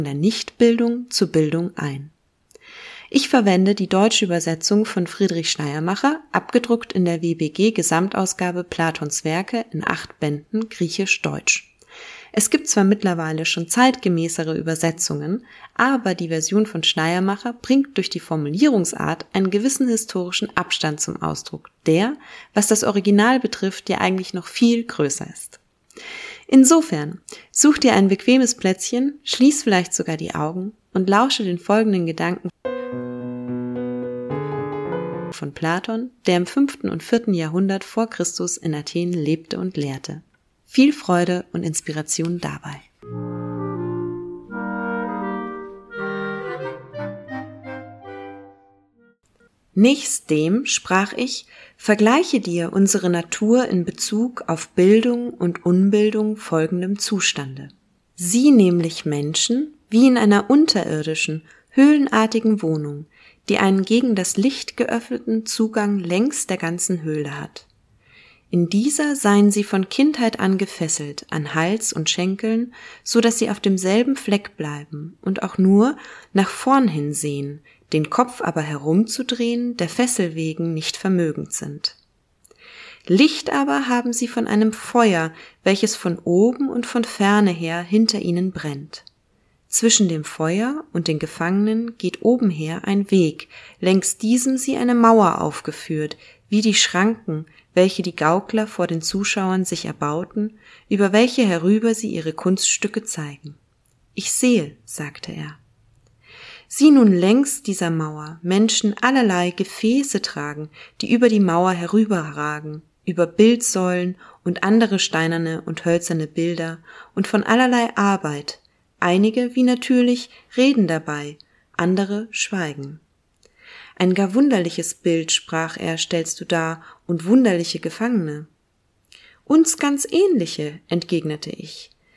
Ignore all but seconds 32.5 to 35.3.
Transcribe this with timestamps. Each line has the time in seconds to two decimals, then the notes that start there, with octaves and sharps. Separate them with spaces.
32.65 B3 C5
32.92 B2
33.20 B2
33.48 B2
33.76 B3
34.02 B3
34.30 D3 G#4
34.52 G#4
34.58 D3
34.72 G#4
34.85 F3
34.92 B4
35.13 F3